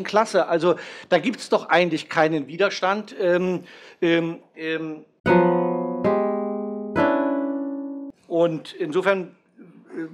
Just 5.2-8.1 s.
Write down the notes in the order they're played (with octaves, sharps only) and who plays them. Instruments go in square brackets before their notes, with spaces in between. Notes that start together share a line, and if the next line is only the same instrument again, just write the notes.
[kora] F3 F#3 B3 F#5
G#3 G4
C#4 D4 E4 B4